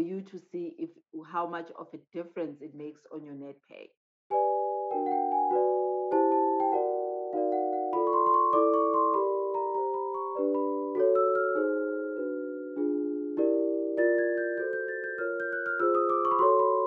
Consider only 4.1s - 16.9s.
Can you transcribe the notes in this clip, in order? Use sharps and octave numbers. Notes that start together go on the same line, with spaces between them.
G4 B4 D5 G#5
D4 F#4 A#4 G5
F#5
G5
G#5
F#4 B4 D5
E4 G4 C5 A5
A5
G5
F#4 A#4 D5 F#5
D#4 F#4 A#4 D5 F5
F#5
F#5
F4 A4 D5 B5
C#6
C6
C6
C#6
E4 A4 D5 D6
C#6
C6
G4 A#4 D5 B5
A#5
G4 C5 A#5
B5
C#6
D4 G4 B4 D5
B5
F#4 A4 C#5
E6
F6
D#4 G#4 C5
D4 F#4 B4
D4 F4 G#4
E4 G4 A#4 D5
F4 A#4 D5 A6
G#6
G6
F#4 A4 C5 G6
G6
A6
G6
F4 A#4 C#5 F6
G6
F#6
F6
F4 G#4 C5 E6
D#6
D6
C#6
B5
F#4 A4 C#5 C6
B5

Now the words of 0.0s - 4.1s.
you to see if how much of a difference it makes on your net pay.